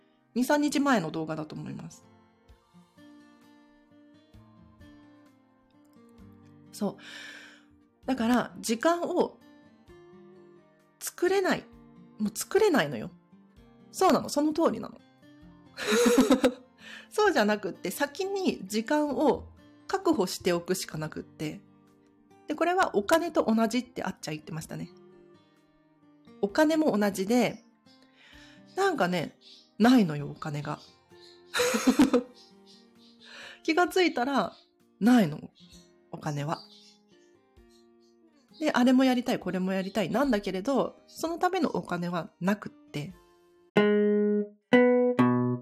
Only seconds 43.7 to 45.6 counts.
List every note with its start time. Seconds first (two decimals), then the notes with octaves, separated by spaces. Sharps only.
43.77 G#3
44.73 B3
45.19 B2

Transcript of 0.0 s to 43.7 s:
2、3日前の動画だと思います。そう。だから、時間を作れない。もう作れないのよ。そうなの。その通りなの。そうじゃなくって、先に時間を確保しておくしかなくって。で、これはお金と同じってあっちゃ言ってましたね。お金も同じで、なんかね、ないのよ、お金が。気がついたら、ないの、お金は。で、あれもやりたい、これもやりたい、なんだけれど、そのためのお金はなくって。